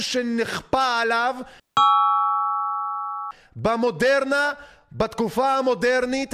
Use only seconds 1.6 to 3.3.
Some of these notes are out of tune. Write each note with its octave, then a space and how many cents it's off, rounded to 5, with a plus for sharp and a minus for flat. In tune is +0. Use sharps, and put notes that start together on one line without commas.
G#5 +0 C#6 +30 E6 +0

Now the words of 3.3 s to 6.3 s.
במודרנה, בתקופה המודרנית,